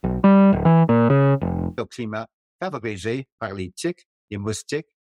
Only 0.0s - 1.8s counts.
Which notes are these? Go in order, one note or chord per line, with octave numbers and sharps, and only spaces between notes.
B1
G3
D1
E3
A#2
C#3
F1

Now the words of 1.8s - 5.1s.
au climat favorisés par les tiques, les moustiques